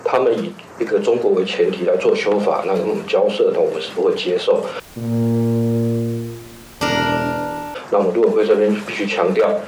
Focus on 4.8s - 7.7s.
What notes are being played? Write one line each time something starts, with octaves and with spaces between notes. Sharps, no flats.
A#2
E1 D4 A#4